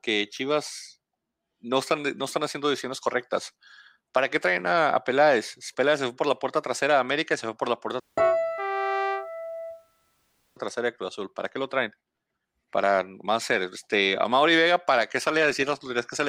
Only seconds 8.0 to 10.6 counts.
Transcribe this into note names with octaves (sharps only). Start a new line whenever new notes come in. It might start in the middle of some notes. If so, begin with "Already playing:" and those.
F#4 E5
G4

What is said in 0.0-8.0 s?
que Chivas no están, no están haciendo decisiones correctas. ¿Para qué traen a, Peláez? Peláez se fue por la puerta trasera de América y se fue por la puerta